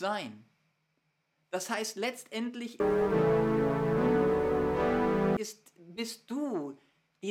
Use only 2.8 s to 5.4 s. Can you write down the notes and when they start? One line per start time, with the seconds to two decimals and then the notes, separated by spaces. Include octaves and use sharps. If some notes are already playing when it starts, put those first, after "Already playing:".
Already playing: D#2 D#3 G3 G#4
3.10 C#3 E3 A3 A4
3.92 D#2 D3 F#3 B3
4.74 E3 G3 B3